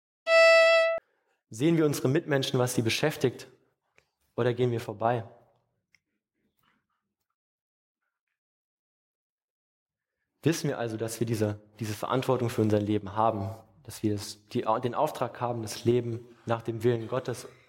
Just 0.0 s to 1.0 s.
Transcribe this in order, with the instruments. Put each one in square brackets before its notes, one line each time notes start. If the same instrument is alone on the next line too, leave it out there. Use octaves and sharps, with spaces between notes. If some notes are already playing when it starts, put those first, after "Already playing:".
[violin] E5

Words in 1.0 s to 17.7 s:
Sehen wir unsere Mitmenschen, was sie beschäftigt oder gehen wir vorbei? Wissen wir also, dass wir diese, diese Verantwortung für unser Leben haben, dass wir es, die, den Auftrag haben, das Leben nach dem Willen Gottes